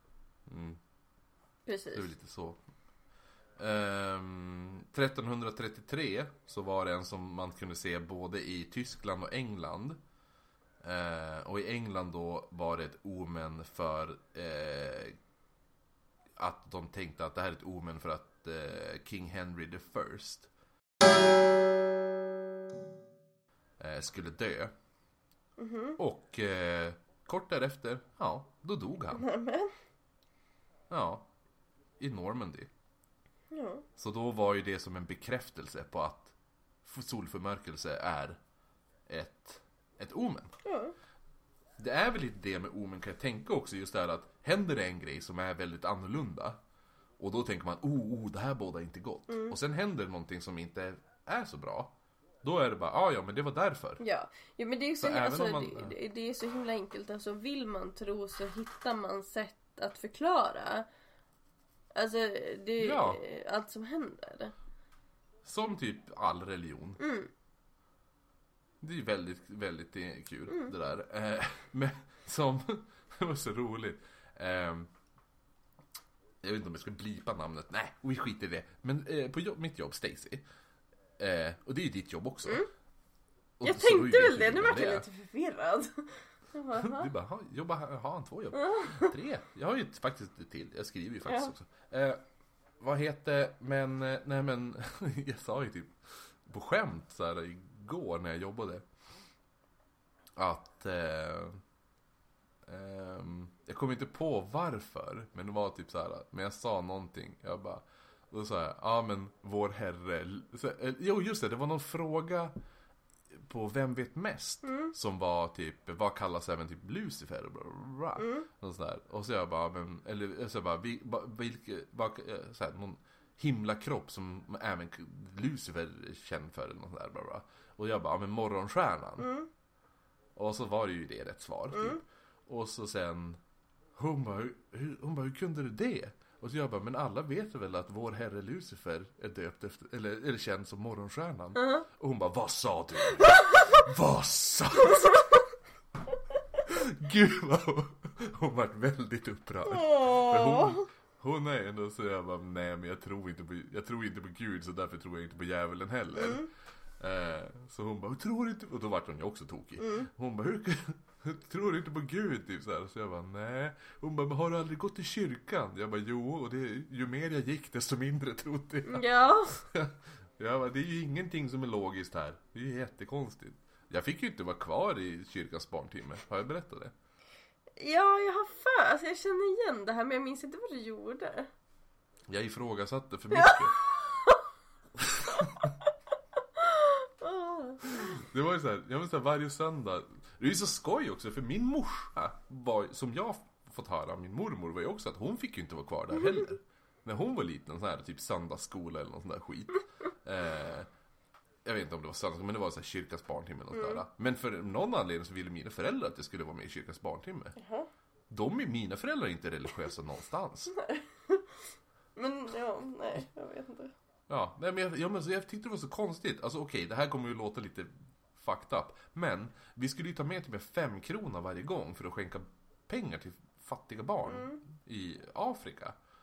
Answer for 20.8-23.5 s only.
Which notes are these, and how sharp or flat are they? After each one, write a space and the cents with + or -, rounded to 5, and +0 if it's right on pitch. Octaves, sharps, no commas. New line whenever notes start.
F#3 +40 E4 +0 G4 +45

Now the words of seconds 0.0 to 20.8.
Mm, precis. det är väl lite så. Ehm, 1333 så var det en som man kunde se både i Tyskland och England. Eh, och i England då var det ett omen för eh, att de tänkte att det här är ett omen för att eh, King Henry the First